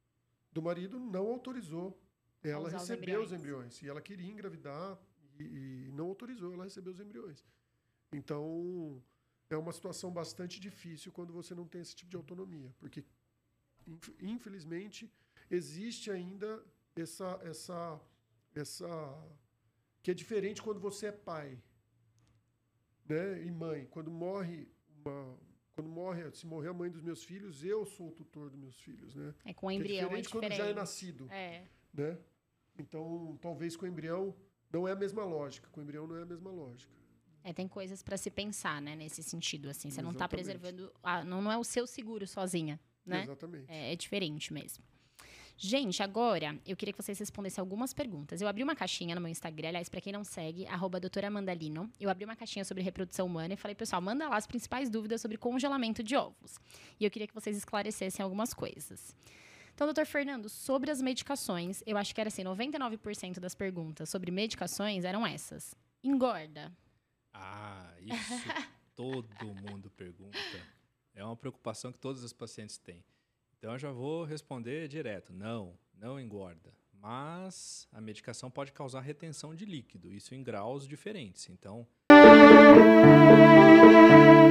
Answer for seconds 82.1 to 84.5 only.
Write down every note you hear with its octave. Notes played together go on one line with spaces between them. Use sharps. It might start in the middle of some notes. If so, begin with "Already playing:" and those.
Already playing: D4 G4
A3
A3
A3 E4
D3
A3
G4
A3
D3